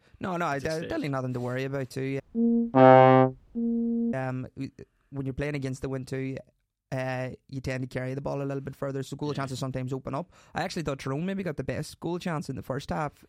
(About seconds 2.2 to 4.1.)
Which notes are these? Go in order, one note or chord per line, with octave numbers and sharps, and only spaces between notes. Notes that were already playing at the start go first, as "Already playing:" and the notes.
A#3
C3 C4
A#3